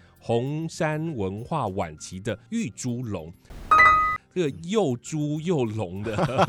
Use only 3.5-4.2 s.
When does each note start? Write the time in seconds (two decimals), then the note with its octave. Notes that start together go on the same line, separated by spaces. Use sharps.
3.71 D#6
3.78 B6
3.85 D#6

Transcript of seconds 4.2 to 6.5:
这个又猪又龙的，